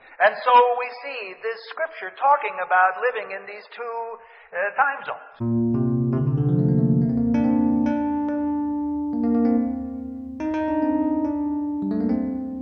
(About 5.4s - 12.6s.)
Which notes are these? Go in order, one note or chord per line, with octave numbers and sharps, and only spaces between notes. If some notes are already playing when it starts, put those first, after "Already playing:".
Already playing: A#2
C3
C3
D3
C3
D3
F3
A3
A#3
A3
A#3
C4
A#3
D4
C4
D4
D4
A#3
A#3
A#3
C4
D#4
D#4
D4
C4
D4
G3
A3
A#3
C4